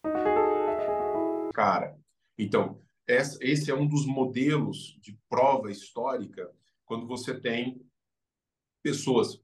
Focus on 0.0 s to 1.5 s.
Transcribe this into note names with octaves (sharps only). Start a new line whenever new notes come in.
D#4
F#4
G#4
A4
E5
D#5
G#4
F#4
E4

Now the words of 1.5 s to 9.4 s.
cara. Então, esse é um dos modelos de prova histórica quando você tem pessoas